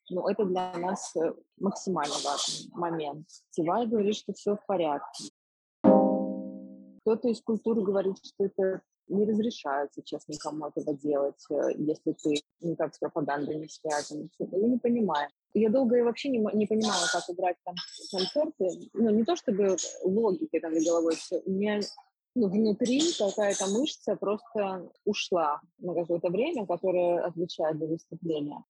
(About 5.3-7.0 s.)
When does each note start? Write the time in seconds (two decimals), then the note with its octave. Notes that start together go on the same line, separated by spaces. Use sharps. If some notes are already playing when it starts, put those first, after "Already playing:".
5.84 G3 G#3 C4 D#4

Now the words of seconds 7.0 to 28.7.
Кто-то из культуры говорит, что это не разрешают сейчас никому этого делать, э, если ты никак с пропагандой не связан. Мы не понимаем. Я долго вообще не, не понимала, как играть там концерты. Ну, не то чтобы логики там в головой все. У меня внутри какая-то мышца просто ушла на какое-то время, которое отвечает за выступление.